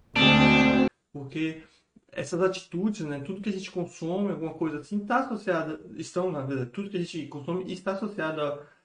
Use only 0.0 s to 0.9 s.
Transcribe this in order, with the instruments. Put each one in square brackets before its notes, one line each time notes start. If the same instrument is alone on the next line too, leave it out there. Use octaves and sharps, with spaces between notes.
[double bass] D2 [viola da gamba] B2 G#3 [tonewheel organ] C4 [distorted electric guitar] D4